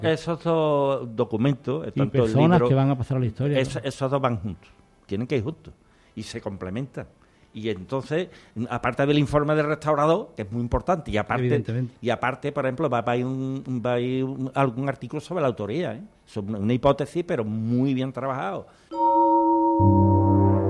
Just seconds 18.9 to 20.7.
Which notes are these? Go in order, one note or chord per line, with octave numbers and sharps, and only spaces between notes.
E4 C#5 A#5
G2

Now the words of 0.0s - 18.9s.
esos dos documentos, y personas que van a pasar a la historia. Esos dos van juntos, tienen que ir juntos y se complementan. Y entonces, aparte del informe del restaurador, que es muy importante, y aparte, y aparte por ejemplo, va, a ir, un, va a ir algún artículo sobre la autoría, ¿eh? sobre una hipótesis, pero muy bien trabajado